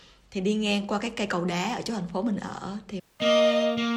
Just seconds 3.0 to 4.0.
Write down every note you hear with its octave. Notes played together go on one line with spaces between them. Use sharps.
A#3 D#5
A#3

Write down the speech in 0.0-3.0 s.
Thì đi ngang qua cái cây cầu đá ở chỗ thành phố mình ở, thì